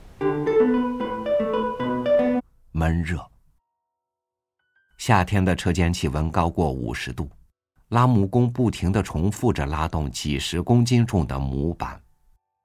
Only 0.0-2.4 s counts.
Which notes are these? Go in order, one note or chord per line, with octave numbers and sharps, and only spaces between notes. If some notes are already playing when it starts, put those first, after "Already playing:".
D3 G4
A4
B3
B4
A2 B4
D5
A3
B4
B2 B4
D5
B3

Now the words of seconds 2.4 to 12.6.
闷热。夏天的车间气温高过五十度。拉木工不停的重复着拉动几十公斤重的模板。